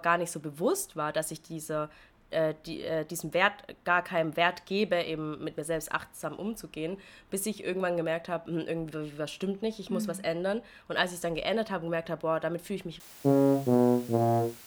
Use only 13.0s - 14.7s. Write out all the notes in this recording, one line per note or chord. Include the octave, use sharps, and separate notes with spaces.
C#3
B2
A#2